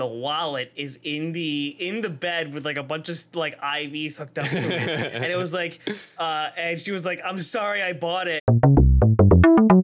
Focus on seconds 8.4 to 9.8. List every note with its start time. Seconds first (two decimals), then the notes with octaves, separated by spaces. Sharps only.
8.48 A#2
8.63 C#3
8.77 C2
9.02 A2
9.19 G2
9.31 F2
9.44 E4
9.57 A3
9.70 F#3